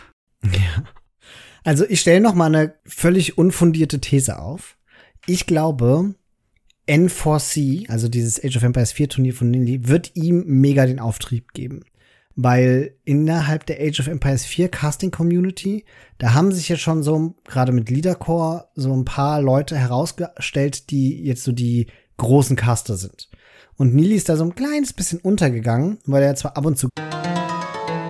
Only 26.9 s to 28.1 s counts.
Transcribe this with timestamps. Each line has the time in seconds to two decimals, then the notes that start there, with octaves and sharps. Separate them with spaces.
26.97 D#3
27.11 F4
27.24 F3
27.36 E4
27.49 D#5
27.61 C#5
27.74 A4
27.87 E3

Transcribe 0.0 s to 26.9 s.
Ja. Also ich stelle noch mal eine völlig unfundierte These auf. Ich glaube, N4C, also dieses Age of Empires 4 Turnier von Nindy, wird ihm mega den Auftrieb geben. Weil innerhalb der Age of Empires 4 Casting Community, da haben sich jetzt schon so, gerade mit Leadercore, so ein paar Leute herausgestellt, die jetzt so die großen Caster sind. Und Nili ist da so ein kleines bisschen untergegangen, weil er zwar ab und zu